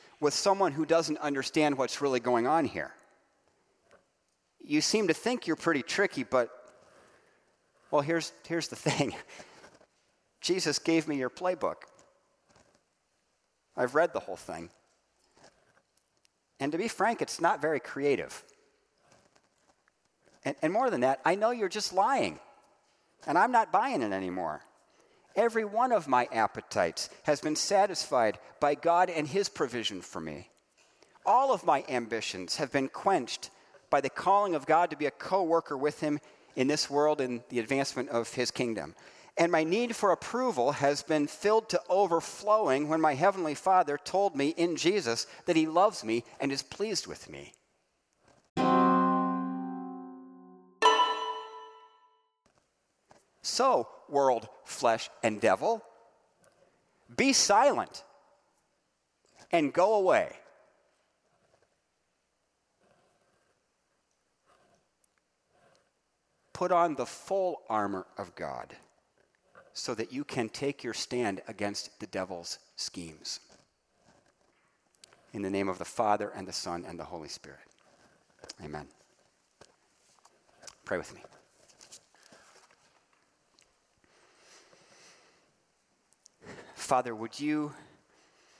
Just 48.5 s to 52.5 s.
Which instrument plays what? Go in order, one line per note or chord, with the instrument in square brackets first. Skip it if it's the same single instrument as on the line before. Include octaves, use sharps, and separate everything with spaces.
[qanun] F#3 C4 G4 D#5
[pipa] A4 B5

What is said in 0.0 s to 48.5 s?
with someone who doesn't understand what's really going on here. You seem to think you're pretty tricky, but, well, here's, here's the thing Jesus gave me your playbook. I've read the whole thing. And to be frank, it's not very creative. And, and, more than that, I know you're just lying. And I'm not buying it anymore. Every one of my appetites has been satisfied by God and His provision for me. All of my ambitions have been quenched by the calling of God to be a co worker with Him in this world in the advancement of His kingdom and my need for approval has been filled to overflowing when my Heavenly Father told me in Jesus that He loves me and is pleased with me.